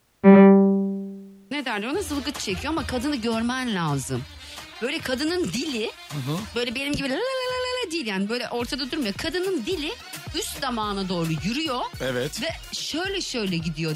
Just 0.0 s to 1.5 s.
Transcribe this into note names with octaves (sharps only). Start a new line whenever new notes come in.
G3